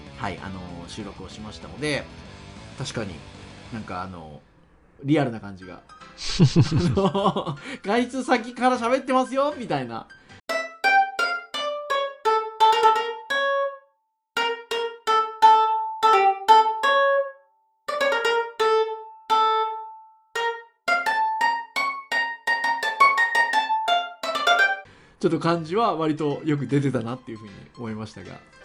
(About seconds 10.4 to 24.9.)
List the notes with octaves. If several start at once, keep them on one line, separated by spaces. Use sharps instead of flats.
E5
G5
F5
D5
C#5
A4
A4
A#4
A4
A#4
C#5
A#4
A#4
A4
A4
A4
G4
A4
C#5
D5
C#5
A#4
A#4
A4
A4
A#4
F5
A5
A#5
C#6
A#5
A#5
A#5
A5
C#6
A#5
A#5
A5
F5
E5
D5
F5
G5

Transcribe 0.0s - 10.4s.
はいあの収録をしましたので確かになんかあのリアルな感じが。外出先から喋ってますよみたいな